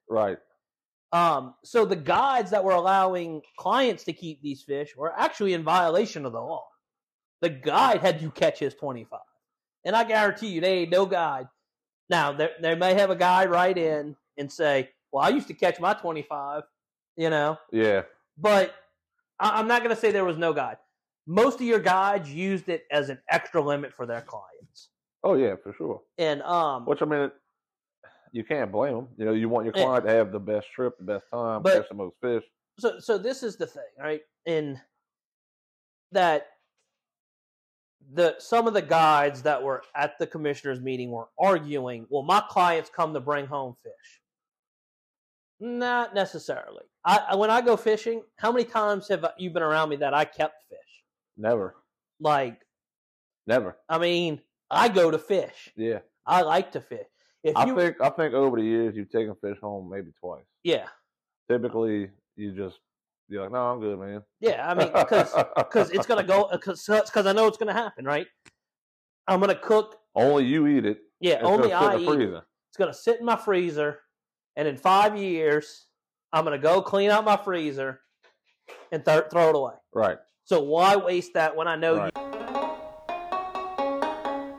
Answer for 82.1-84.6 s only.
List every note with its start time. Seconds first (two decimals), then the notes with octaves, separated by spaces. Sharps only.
82.16 C#4
82.33 A3
82.40 A#3
82.48 C4
82.55 C#4
82.62 D#4
83.09 F4
83.32 F#4
83.55 F#4
83.78 C#4
84.02 D#4
84.25 C#4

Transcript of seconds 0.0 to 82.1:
Right. Um, so the guides that were allowing clients to keep these fish were actually in violation of the law. The guide had to catch his 25. And I guarantee you, they ain't no guide. Now, they they may have a guide write in and say, well, I used to catch my 25, you know, Yeah. but I- I'm not going to say there was no guide. Most of your guides used it as an extra limit for their clients. Oh yeah, for sure. And, um, Which I mean, you can't blame them. You know, you want your client to have the best trip, the best time, But- catch the most fish. so so this is the thing, right? In that the some of the guides that were at the commissioners meeting were arguing, well, my clients come to bring home fish. Not necessarily. I I- when I go fishing, how many times have you been around me that I kept fish? Never, Like, never. I mean, I go to fish. Yeah. I like to fish. If I you, think I think over the years you've taken fish home maybe twice. yeah, Typically, you just you're like, no, I'm good, man. yeah. I mean, because because it's gonna go uh, because because I know it's gonna happen, right? I'm gonna cook. only you eat it. Yeah, only I eat. freezer. It's gonna sit in my freezer, and in five years, I'm gonna go clean out my freezer and th- throw it away. Right. So why waste that when I know Right.